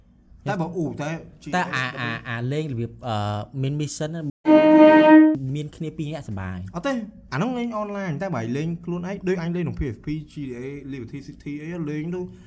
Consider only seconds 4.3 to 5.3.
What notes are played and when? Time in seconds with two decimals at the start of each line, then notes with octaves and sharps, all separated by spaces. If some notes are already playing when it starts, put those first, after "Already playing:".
4.47 D#4
4.76 D#4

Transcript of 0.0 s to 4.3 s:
តែបើអ៊ូតែ GTA តែអាអាអាលេងរបៀបអឺមាន mission